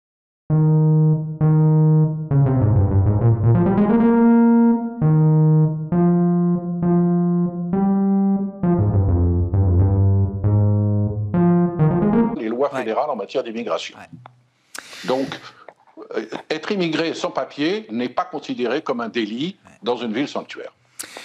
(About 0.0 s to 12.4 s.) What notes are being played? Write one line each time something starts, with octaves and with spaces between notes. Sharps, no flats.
D#3
D#3
C#3
C3
G#2
G2
G2
G#2
A#2
A#2
F3
G3
G#3
A#3
A#3
D#3
F3
F3
G3
F3
G#2
G2
F2
G2
F2
G2
G#2
F3
D#3
F3
G#3
A#3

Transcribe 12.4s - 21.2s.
les lois fédérales en matière d'immigration. Donc, euh, être immigré sans papier n'est pas considéré comme un délit dans une ville sanctuaire.